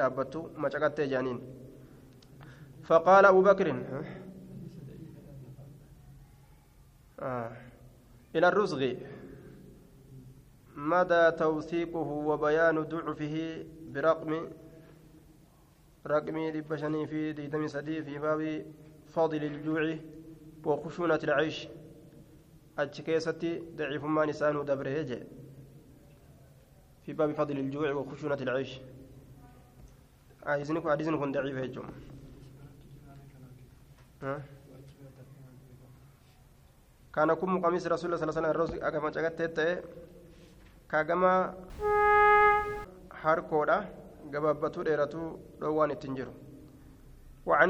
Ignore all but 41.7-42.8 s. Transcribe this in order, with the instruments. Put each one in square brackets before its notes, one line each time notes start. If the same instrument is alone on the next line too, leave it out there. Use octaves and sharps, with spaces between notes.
[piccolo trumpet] G#4